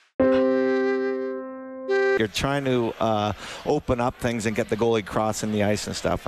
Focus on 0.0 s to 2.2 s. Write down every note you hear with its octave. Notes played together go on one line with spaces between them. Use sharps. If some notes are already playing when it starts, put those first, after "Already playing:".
C4 G4
G4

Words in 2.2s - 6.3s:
You're trying to uh, open up things and get the goalie crossing the ice and stuff.